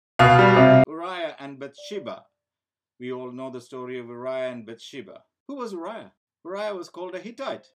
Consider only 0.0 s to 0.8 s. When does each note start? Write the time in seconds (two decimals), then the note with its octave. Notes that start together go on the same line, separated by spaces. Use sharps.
0.19 B2 F5
0.39 G3
0.56 C3